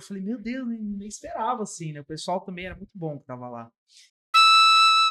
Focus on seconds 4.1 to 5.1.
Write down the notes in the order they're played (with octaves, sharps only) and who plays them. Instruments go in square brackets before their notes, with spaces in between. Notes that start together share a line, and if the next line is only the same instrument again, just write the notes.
[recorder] E6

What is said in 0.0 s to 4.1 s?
Eu falei, meu Deus, nem, nem esperava, assim, né? O pessoal também era muito bom que tava lá.